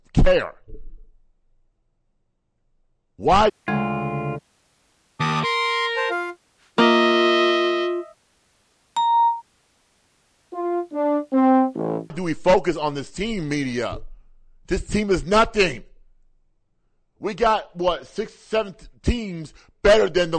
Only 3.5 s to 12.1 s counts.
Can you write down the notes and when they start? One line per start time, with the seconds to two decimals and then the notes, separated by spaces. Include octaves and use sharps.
3.68 D2 C#3 G#3 F4
5.20 D#2 A5 D6 D#6
5.44 A#4 C6
5.97 C5 A5
6.10 F4 F5
6.78 A#3 F4 D#5 E5
8.96 A#5
10.53 F4
10.93 D4
11.32 C4
11.75 A1